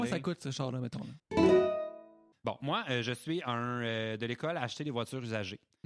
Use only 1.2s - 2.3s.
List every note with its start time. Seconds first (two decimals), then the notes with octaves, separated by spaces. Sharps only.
1.31 A4
1.37 E4
1.43 F#4
1.49 D#5